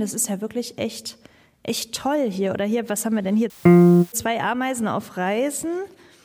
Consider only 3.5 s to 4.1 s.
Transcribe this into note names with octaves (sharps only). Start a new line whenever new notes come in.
F3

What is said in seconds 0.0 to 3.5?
Das ist ja wirklich echt, echt toll hier. Oder hier, was haben wir denn hier?